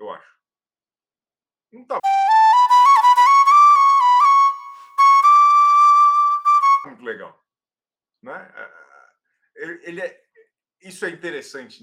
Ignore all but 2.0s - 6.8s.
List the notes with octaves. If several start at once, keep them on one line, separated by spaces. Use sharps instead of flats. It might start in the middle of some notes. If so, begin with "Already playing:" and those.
G5
A5
B5
B5
C#6
A5
B5
B5
C#6
C#6
D6
C#6
B5
D6
C#6
C#6
D6
D6
C#6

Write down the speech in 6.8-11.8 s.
muito legal. Né? Ele, é, isso é interessante